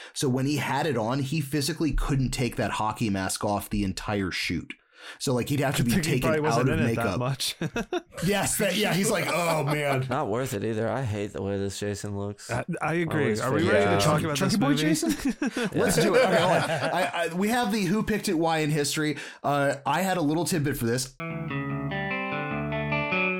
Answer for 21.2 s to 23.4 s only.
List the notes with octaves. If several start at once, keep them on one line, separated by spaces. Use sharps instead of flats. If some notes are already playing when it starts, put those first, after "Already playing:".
Already playing: E3
D2
C#3
D2
G3
C4
D3
D2
A3
D4
F#3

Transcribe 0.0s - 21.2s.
So when he had it on, he physically couldn't take that hockey mask off the entire shoot. So like he'd have to be think he probably taken out wasn't of in it that makeup. much. Yes, that, yeah. He's like, oh man. Not worth it either. I hate the way this Jason looks. I, I agree. Always Are we ready out. to talk about Chunky this Boy movie? Jason? Let's do it. Okay, hold on. I, I, we have the who picked it, why in history. Uh, I had a little tidbit for this.